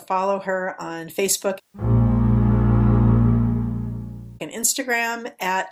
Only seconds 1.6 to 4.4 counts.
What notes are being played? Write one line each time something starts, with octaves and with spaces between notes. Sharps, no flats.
A#1 G#3